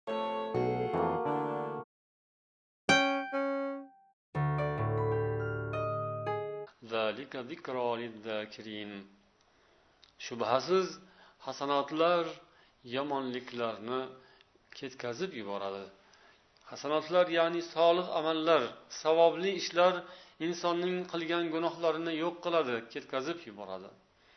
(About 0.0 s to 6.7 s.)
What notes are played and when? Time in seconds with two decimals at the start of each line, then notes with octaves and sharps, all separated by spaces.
0.07 F2 C3 A3 A4 C#5
0.54 B1 E2 F4 F#4 G#4
0.94 F2 E3 A3 A#3
1.25 D3 E3 D4
2.89 C#4 G5
3.33 C#4
4.35 D2
4.58 D5
4.78 A2
4.97 B5
5.11 G4
5.39 F6
5.73 D#5
6.26 G#4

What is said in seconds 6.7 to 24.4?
zalika shubhasiz hasanotlar yomonliklarni ketkazib yuboradi. Hasanotlar ya'ni solih amallar savobli ishlar insonning qilgan gunohlarini yo'q qiladi ketkazib yuboradi.